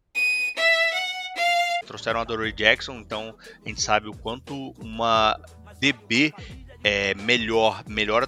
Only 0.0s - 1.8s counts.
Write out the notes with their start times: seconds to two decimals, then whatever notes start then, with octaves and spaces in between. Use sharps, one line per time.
0.15 D#7
0.56 E5
0.93 F#5
1.35 F5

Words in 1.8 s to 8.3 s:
Trouxeram a Dory Jackson, então a gente sabe o quanto uma DB é, melhor, melhora